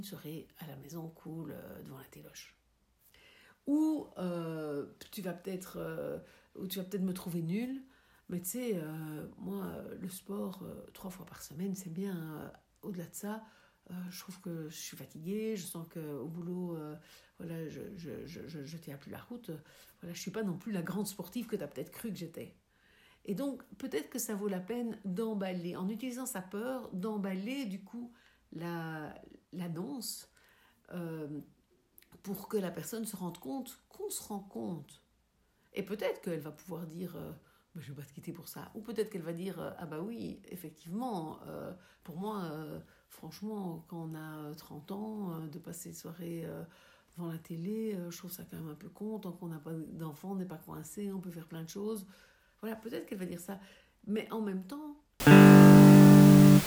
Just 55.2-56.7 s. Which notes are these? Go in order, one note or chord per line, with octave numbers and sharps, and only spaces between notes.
D3 G3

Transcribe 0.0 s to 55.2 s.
une soirée à la maison cool euh, devant la téloche ou euh, tu vas peut-être euh, tu vas peut-être me trouver nul. Mais tu sais euh, moi le sport trois fois par semaine c'est bien au-delà de ça. Je trouve que je suis fatiguée je sens que au boulot voilà je je, je, je, tiens plus la route. Voilà je suis pas non plus la grande sportive que tu as peut-être cru que j'étais. Et donc peut-être que ça vaut la peine d'emballer en utilisant sa peur d'emballer du coup la l'annonce pour que la personne se rende compte qu'on se rend compte. Et peut-être qu'elle va pouvoir dire euh, bah, Je ne vais pas te quitter pour ça. Ou peut-être qu'elle va dire euh, Ah, bah oui, effectivement, euh, pour moi, franchement, quand on a 30 ans, de passer soirée devant la télé, je trouve ça quand même un peu con. Tant qu'on n'a pas d'enfant, on n'est pas coincé, on peut faire plein de choses. Voilà, peut-être qu'elle va dire ça. Mais en même temps,